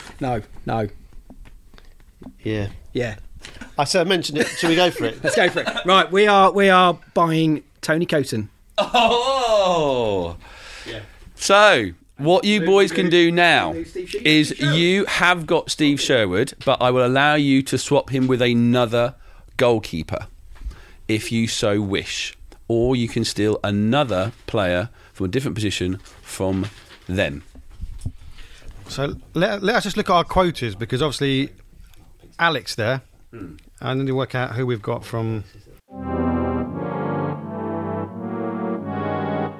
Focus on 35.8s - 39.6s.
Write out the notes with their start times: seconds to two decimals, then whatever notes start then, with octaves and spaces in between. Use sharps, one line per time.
35.90 E2 B2 G3 C4
36.61 G2 D3 F3 A#3 C#4
37.32 G2 E3 A3
38.04 A2 F#3 A#3
38.75 G2 D#3 G#3 C#4 F#4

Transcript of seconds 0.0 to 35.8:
no, no. Yeah. Yeah, I said I mentioned it. Shall we go for it? let's go for it. Right, we are we are buying Tony Coton. Oh. yeah. So, what you boys can do now is you have got Steve Sherwood, but I will allow you to swap him with another goalkeeper if you so wish. Or you can steal another player from a different position from them. So let, let us just look at our quotas because obviously Alex there, and then you work out who we've got from.